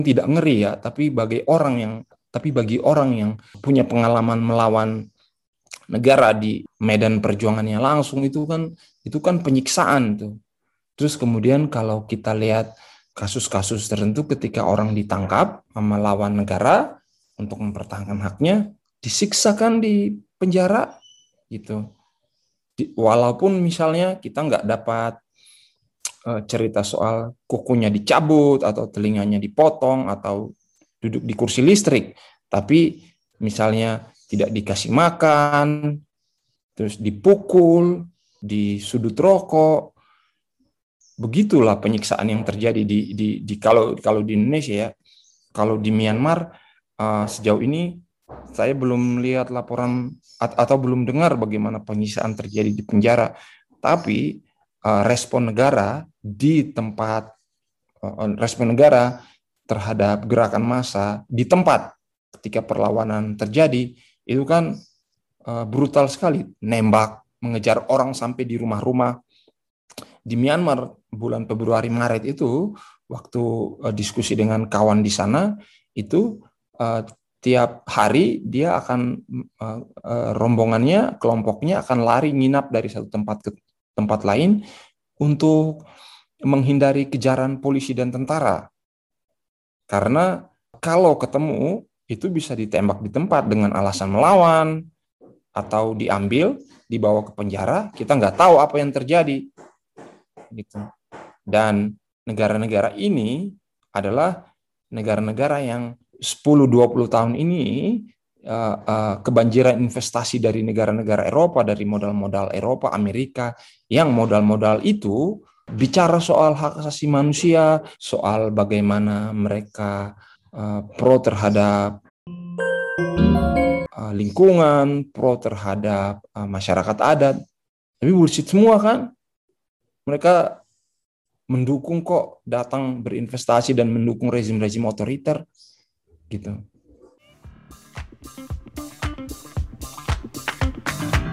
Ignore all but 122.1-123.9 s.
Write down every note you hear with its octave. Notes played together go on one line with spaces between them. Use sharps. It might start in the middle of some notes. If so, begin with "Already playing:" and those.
F3
A#4 C5 G6
E3 F4 C#5
D#2 E3 F#3 G3 A#3 C#4
C#2 C#5 F5
E3 C#4 C5 C#7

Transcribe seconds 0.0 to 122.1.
tidak ngeri ya, tapi bagi orang yang tapi bagi orang yang punya pengalaman melawan negara di medan perjuangannya langsung itu kan itu kan penyiksaan tuh. Terus kemudian kalau kita lihat kasus-kasus tertentu ketika orang ditangkap melawan negara untuk mempertahankan haknya disiksakan di penjara gitu. Di, walaupun misalnya kita nggak dapat uh, cerita soal kukunya dicabut atau telinganya dipotong atau duduk di kursi listrik, tapi misalnya tidak dikasih makan, terus dipukul, di sudut rokok, begitulah penyiksaan yang terjadi di, di, di kalau kalau di Indonesia ya, kalau di Myanmar uh, sejauh ini saya belum lihat laporan atau belum dengar bagaimana penyiksaan terjadi di penjara. Tapi uh, respon negara di tempat uh, respon negara terhadap gerakan massa di tempat ketika perlawanan terjadi itu kan uh, brutal sekali, nembak, mengejar orang sampai di rumah-rumah. Di Myanmar bulan Februari Maret itu waktu diskusi dengan kawan di sana itu tiap hari dia akan uh, uh, rombongannya, kelompoknya akan lari nginap dari satu tempat ke tempat lain untuk menghindari kejaran polisi dan tentara. Karena kalau ketemu itu bisa ditembak di tempat dengan alasan melawan atau diambil, dibawa ke penjara, kita nggak tahu apa yang terjadi. Gitu. Dan negara-negara ini adalah negara-negara yang 10-20 tahun ini uh, uh, kebanjiran investasi dari negara-negara Eropa, dari modal-modal Eropa, Amerika, yang modal-modal itu bicara soal hak asasi manusia, soal bagaimana mereka uh, pro terhadap